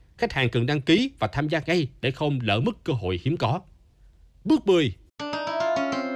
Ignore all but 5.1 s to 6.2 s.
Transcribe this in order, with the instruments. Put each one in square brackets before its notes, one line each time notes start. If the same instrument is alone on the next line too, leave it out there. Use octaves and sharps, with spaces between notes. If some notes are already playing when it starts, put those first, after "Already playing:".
[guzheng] D4
D#4
E4
F4
C#4
C4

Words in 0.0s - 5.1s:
khách hàng cần đăng ký và tham gia ngay để không lỡ mất cơ hội hiếm có. Bước 10.